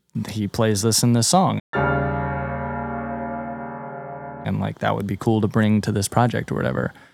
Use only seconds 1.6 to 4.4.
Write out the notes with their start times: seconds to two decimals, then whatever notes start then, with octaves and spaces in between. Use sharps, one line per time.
1.73 D#2 C#3 G3 C#5 F6 A6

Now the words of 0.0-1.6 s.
he plays this in this song.